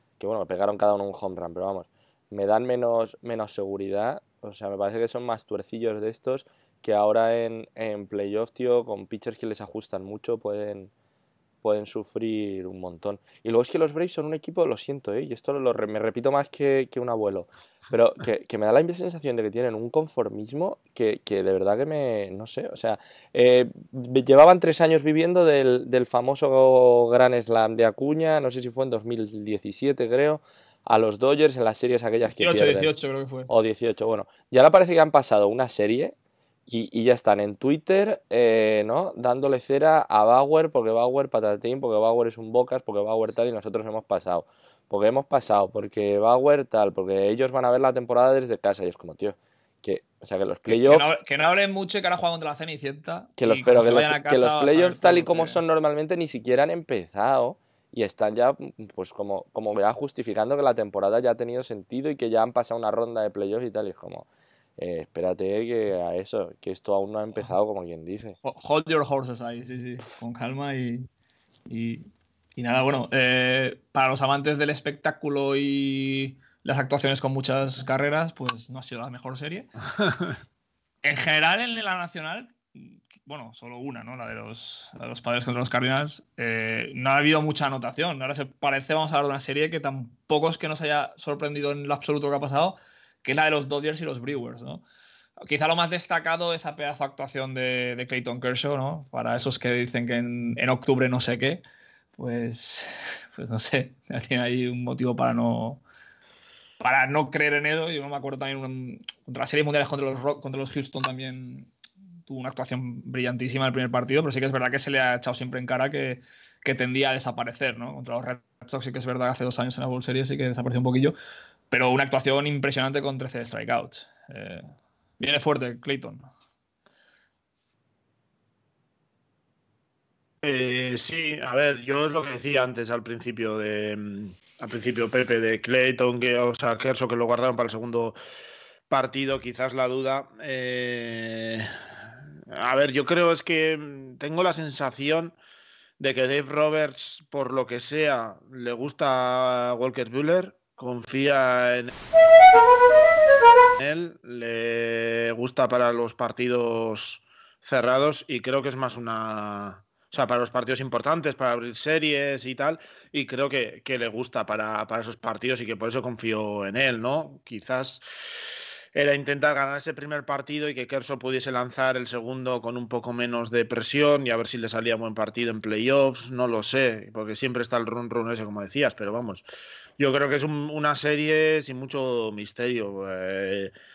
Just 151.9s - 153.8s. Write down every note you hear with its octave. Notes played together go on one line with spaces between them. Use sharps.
E5
E5
F#5
A#4
B4
B4
D#5
E5
D#5
C#5
A#4
B4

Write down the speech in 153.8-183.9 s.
él, le gusta para los partidos cerrados y creo que es más una... O sea, para los partidos importantes, para abrir series y tal, y creo que, le gusta para, para esos partidos y que por eso confío en él, ¿no? Quizás era intentar ganar ese primer partido y que Kershaw pudiese lanzar el segundo con un poco menos de presión y a ver si le salía buen partido en playoffs, no lo sé, porque siempre está el run run ese como decías, pero vamos, yo creo que es una serie sin mucho misterio. Eh,